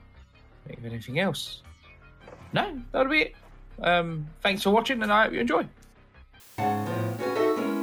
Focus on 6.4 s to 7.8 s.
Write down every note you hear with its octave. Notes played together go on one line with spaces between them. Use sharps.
G#2 C#3 F#5 A5
A2 F3 B3
C#4 F#4 B4 G#5
D#4 F#4 A4 D#5 E5
G#3 B3 C#4 E4 A#4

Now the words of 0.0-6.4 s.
think of anything else? No, that'll be it. Um, thanks for watching and I hope you enjoy.